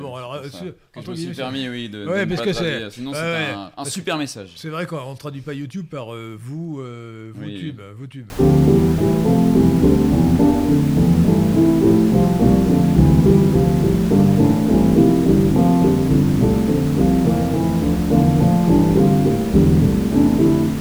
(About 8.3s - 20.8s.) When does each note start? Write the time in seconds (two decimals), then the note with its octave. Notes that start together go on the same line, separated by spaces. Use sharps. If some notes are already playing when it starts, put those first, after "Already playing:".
8.39 D2 D3 F3 C4 G4
8.67 E2 E3 G3
8.96 A2 E3 G3
9.25 C3 F3 A3
9.53 F1 E2 C3 E3 G3
9.81 D2 D3 G3 C4
10.10 F1 E2 C3 E3
10.39 E2 E3 A#3 D4 G4
10.68 F2 D3 A3
10.96 F1 E2 E3 A3
11.25 G2 E3 A3
11.53 C3 E3 A3 E4
11.81 A2 F3 A3 E4 G4
12.10 C2 C3 F3 C4 G4
12.39 C2 A#2 F3 A#3
12.68 F2 D3 F3 A3
12.95 E1 D2 C3 E3
13.24 G1 F2 E3 G3
13.53 D2 C3 F3 C4 G4
13.82 A#1 A2 G3
14.10 G2 D3 G3 A#3
14.39 A2 E3 A#3 D4 A4
14.67 A1 G2 E3 A3 C4
14.96 C3 F3 A#3 E4 G4
15.24 A1 G2 D3 G3
15.53 C3 F3 A#3
15.81 F2 D3 G3 A#3
16.10 G1 F2 D3
16.39 C2 A#2 A3
16.68 F2 D3 A3 C4
16.96 C2 C3 F3 A#3
17.25 F2 C3 E3 A#3
17.53 F2 E3 A3 C4
17.81 D2 D3 F3
18.10 E2 D3 F3 A#3
18.39 A#2 F3 A3
18.67 A1 G2 E3 A3 D4
18.95 G2 D3 G3 C4 F4
19.24 A2 G3 A#3
19.53 E1 E2 D3 G3
19.81 C2 A#2 A3
20.10 E2 C3 E3 A3 D4
20.38 F2 D3 A3 E4 G4